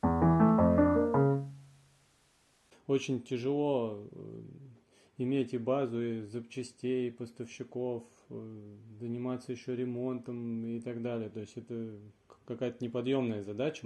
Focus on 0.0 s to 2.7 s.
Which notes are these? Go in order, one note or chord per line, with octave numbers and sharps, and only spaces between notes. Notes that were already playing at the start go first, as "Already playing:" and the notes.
E2
E3
A3
F2
D4
A#3
C#3